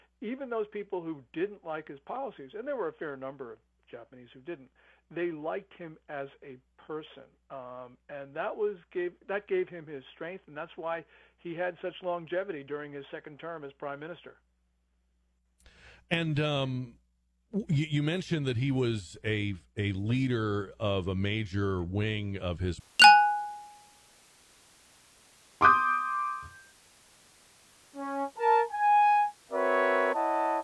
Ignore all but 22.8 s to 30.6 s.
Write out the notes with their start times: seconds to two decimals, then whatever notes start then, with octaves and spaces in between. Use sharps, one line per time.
23.00 G#5 F#6 F7
25.61 C6 D6 D#6 G6
27.96 C#4
28.38 A#4 A5
28.71 G#5
29.51 C4 F#4 A#4 B4 C#5 E5
30.14 E4 C#5 D#5 F#5 A5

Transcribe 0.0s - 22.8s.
Even those people who didn't like his policies, and there were a fair number of Japanese who didn't, they liked him as a person, um, and that was gave that gave him his strength, and that's why he had such longevity during his second term as prime minister. And um, you, you mentioned that he was a a leader of a major wing of his